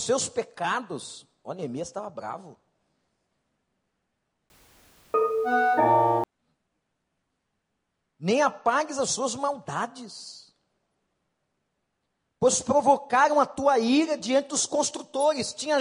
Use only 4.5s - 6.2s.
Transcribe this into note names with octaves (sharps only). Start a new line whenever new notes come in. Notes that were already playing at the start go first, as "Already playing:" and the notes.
A4
B3 F#5
A#2 A#3 E4 D#5 G#5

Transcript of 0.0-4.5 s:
seus pecados. O Neemias estava bravo.